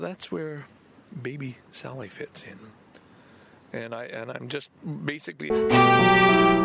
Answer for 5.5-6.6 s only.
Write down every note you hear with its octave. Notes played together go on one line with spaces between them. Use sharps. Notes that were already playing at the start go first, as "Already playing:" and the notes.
Already playing: A3 F#4
B2 G4
F#3
E4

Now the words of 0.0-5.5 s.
that's where baby Sally fits in. And I and I'm just basically